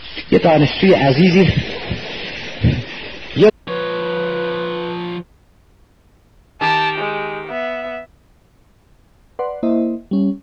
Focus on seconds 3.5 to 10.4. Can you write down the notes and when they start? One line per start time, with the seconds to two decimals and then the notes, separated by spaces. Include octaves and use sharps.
3.68 F3 B4 C#5
6.61 D#3 G4 A5
6.98 G#3
7.48 B3 E5
9.39 B4 D5 F#5 C6
9.63 A#3 E4 C5 D#5 E5
10.11 G3 C#4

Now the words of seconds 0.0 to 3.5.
یه دانشجوی عزیزی یه